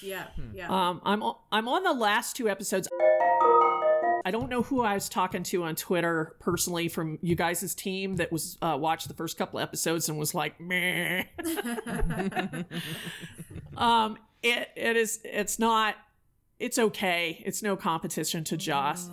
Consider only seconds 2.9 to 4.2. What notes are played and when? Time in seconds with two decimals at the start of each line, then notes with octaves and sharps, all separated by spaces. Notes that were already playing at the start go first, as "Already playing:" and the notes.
Already playing: F4 C5
3.00 D#5 G5
3.20 F5 A#5
3.40 F4 A#4 A#5 D#6
3.61 G5 C6
3.82 D#5
4.02 F4 F5